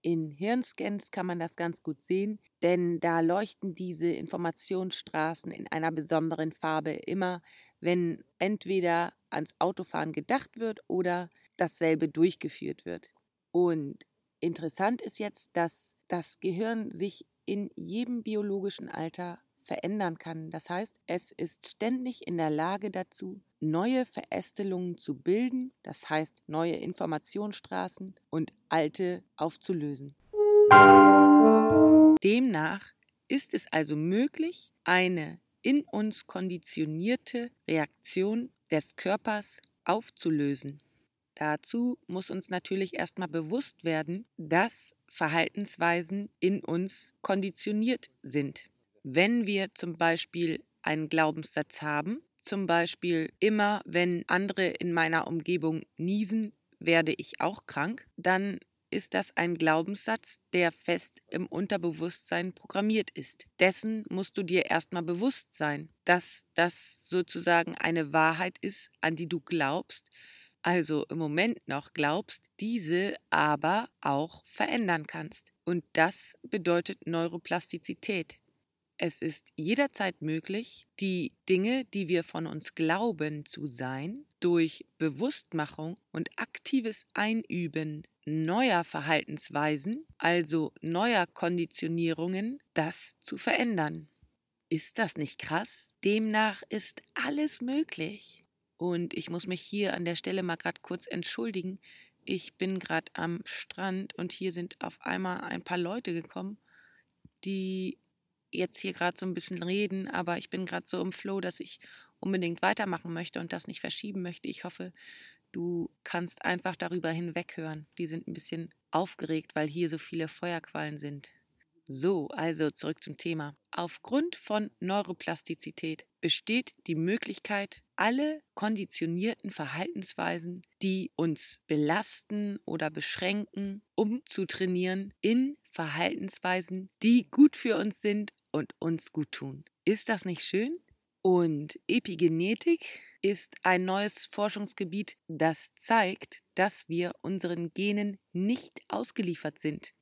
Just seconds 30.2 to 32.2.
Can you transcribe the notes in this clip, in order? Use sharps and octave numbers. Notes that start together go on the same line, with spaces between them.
G#4
G2 G5 C6 F6
D4
A3
D#4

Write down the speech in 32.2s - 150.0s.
Demnach ist es also möglich, eine in uns konditionierte Reaktion des Körpers aufzulösen. Dazu muss uns natürlich erstmal bewusst werden, dass Verhaltensweisen in uns konditioniert sind. Wenn wir zum Beispiel einen Glaubenssatz haben, zum Beispiel immer wenn andere in meiner Umgebung niesen, werde ich auch krank, dann ist das ein Glaubenssatz, der fest im Unterbewusstsein programmiert ist. Dessen musst du dir erstmal bewusst sein, dass das sozusagen eine Wahrheit ist, an die du glaubst, also im Moment noch glaubst, diese aber auch verändern kannst. Und das bedeutet Neuroplastizität. Es ist jederzeit möglich, die Dinge, die wir von uns glauben zu sein, durch Bewusstmachung und aktives Einüben neuer Verhaltensweisen, also neuer Konditionierungen, das zu verändern. Ist das nicht krass? Demnach ist alles möglich. Und ich muss mich hier an der Stelle mal gerade kurz entschuldigen. Ich bin gerade am Strand und hier sind auf einmal ein paar Leute gekommen, die jetzt hier gerade so ein bisschen reden, aber ich bin gerade so im Flow, dass ich unbedingt weitermachen möchte und das nicht verschieben möchte. Ich hoffe, du kannst einfach darüber hinweghören. Die sind ein bisschen aufgeregt, weil hier so viele Feuerquallen sind. So, also zurück zum Thema. Aufgrund von Neuroplastizität besteht die Möglichkeit, alle konditionierten Verhaltensweisen, die uns belasten oder beschränken, umzutrainieren in Verhaltensweisen, die gut für uns sind und uns gut tun. Ist das nicht schön? Und Epigenetik ist ein neues Forschungsgebiet, das zeigt, dass wir unseren Genen nicht ausgeliefert sind.